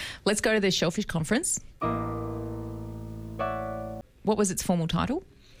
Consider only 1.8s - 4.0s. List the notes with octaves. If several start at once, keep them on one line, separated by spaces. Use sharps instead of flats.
A1 A#3 E4 D#5 D6
C#5 D5 E5 F#5 D6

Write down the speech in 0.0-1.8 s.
Let's go to the Shellfish Conference.